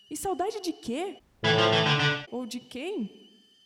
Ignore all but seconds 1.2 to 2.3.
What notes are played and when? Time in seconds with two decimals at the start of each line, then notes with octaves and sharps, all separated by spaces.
1.44 A2 E3
1.58 F3
1.73 E3
1.86 D3
2.00 D3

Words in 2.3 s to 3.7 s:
Ou de quem?